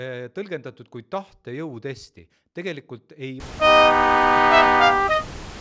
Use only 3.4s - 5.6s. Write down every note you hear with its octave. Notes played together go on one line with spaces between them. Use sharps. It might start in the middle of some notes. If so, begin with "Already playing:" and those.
B3 D#4 G4 D#5
E5
F5
D#5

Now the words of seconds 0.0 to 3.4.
eh, tõlgendatud kui tahtejõu testi. tegelikult ei